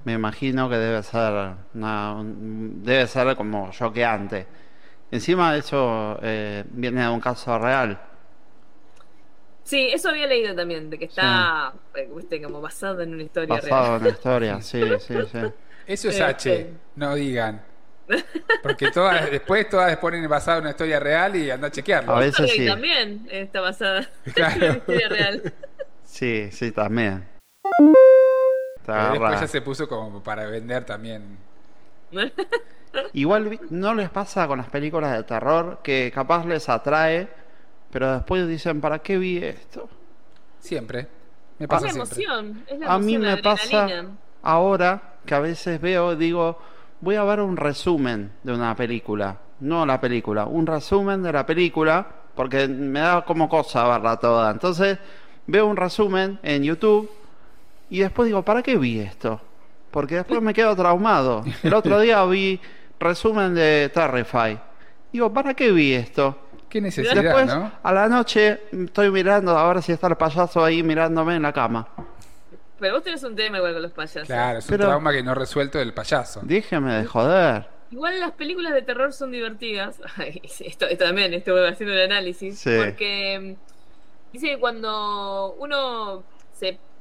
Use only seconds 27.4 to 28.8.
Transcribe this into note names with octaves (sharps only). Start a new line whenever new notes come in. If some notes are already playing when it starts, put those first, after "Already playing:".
G4
F5
D4
D#4
C5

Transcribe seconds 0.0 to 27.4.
Me imagino que debe ser una- un- debe ser como choqueante. Encima eso eh, viene de un caso real. Sí, eso había leído también, de que está, eh, viste, como basado en una historia Basado real. en una historia, sí, sí, sí. Eso es Este. H, no digan. Porque todas, después todas ponen basado en una historia real y anda a chequearlo. A veces sí. también está basada Claro. en una historia real. Sí, sí, también.